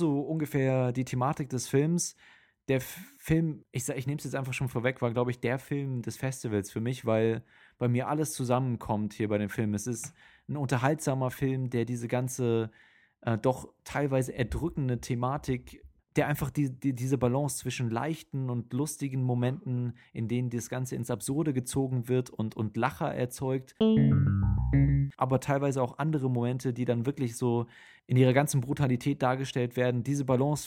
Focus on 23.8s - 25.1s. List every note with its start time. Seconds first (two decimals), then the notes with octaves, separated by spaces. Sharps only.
23.81 A3
23.97 C#3
24.11 G2
24.27 G2
24.42 B1
24.58 B1
24.73 C#3
24.88 C#3